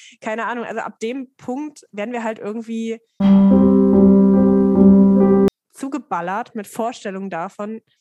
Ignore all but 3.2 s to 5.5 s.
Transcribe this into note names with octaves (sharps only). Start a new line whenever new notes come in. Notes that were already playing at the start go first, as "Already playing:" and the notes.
Already playing: G3
C4 G4
G3
C4 G4
G3
C4 G4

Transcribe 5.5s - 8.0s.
zugeballert mit Vorstellungen davon,